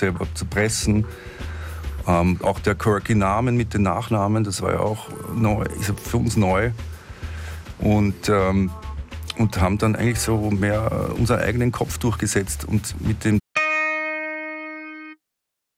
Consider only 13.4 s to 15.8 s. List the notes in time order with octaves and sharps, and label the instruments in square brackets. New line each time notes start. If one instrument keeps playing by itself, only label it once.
[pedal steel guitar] D#4 D#5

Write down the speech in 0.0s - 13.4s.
selber zu pressen. Ähm, auch der Quirky-Namen mit den Nachnamen, das war ja auch neu, für uns neu. Und, ähm, und haben dann eigentlich so mehr unseren eigenen Kopf durchgesetzt und mit dem